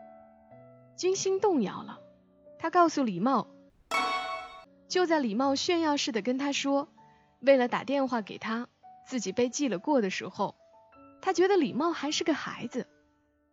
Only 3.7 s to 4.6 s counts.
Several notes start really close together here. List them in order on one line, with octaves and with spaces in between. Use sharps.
E5 C#6 F#5